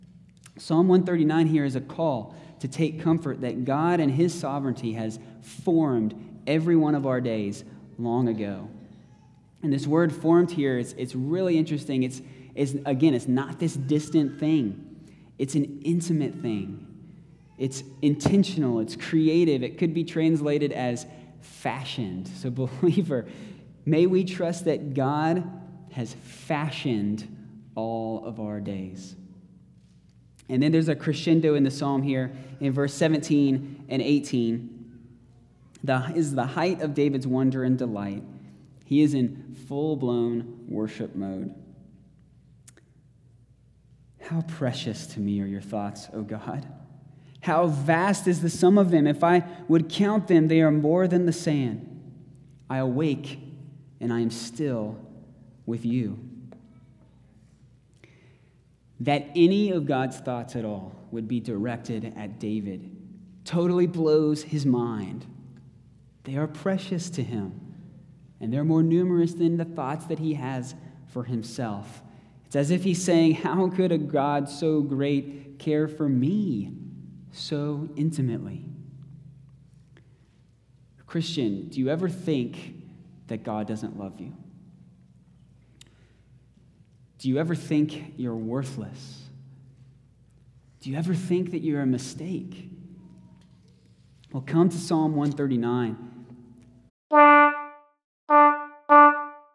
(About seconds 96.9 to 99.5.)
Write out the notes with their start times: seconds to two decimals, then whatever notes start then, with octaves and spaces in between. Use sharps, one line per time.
97.12 D4
98.30 D4
98.90 D4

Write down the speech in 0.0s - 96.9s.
Psalm 139 here is a call to take comfort that God and His sovereignty has formed every one of our days long ago. And this word formed here, it's, it's really interesting. It's, it's, again, it's not this distant thing, it's an intimate thing. It's intentional, it's creative. It could be translated as fashioned. So, believer, may we trust that God has fashioned all of our days. And then there's a crescendo in the psalm here in verse 17 and 18. The, is the height of David's wonder and delight. He is in full blown worship mode. How precious to me are your thoughts, O God. How vast is the sum of them? If I would count them, they are more than the sand. I awake and I am still with you. That any of God's thoughts at all would be directed at David totally blows his mind. They are precious to him, and they're more numerous than the thoughts that he has for himself. It's as if he's saying, How could a God so great care for me? so intimately. Christian, do you ever think that God doesn't love you? Do you ever think you're worthless? Do you ever think that you're a mistake? Well, come to Psalm 139